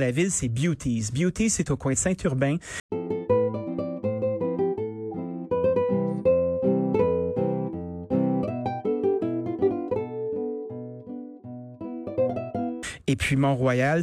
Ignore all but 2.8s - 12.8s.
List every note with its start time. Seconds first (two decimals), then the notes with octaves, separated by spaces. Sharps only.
2.92 F3 C4 E4 A4
3.10 A4
3.29 A2 B4
3.54 D5
3.66 F3 C4 E4
3.78 D5
4.03 A2 C5
4.22 C5
4.40 F3 C4 E4 B4
4.59 G4
4.77 A2 A4
5.14 F3 C4 E4
5.51 F2 B4
5.64 C5
5.76 B4
5.88 C3 E3 G3 C4
6.25 F2 C5
6.62 C3 E3 G3 C4
6.94 A4
6.99 F2 B4
7.36 C3 E3 G3 C4
7.73 F2
8.10 C3 E3 G3 C4
8.43 D5
8.48 B2 E5
8.66 G5
8.84 B3 D4 A4
9.03 G4
9.21 B2 E4
9.46 F4
9.58 B3 D4 G4
9.71 F4
9.91 B4
9.96 B2 A4
10.32 B3 D4
10.70 B2
11.06 B3 D4
11.44 B2
11.81 B3 E4
12.07 D5
12.17 B2 C5
12.29 F5
12.36 E5
12.54 B3 E4 F5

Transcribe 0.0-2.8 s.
la ville, c'est Beauties. Beauties, c'est au coin de Saint-Urbain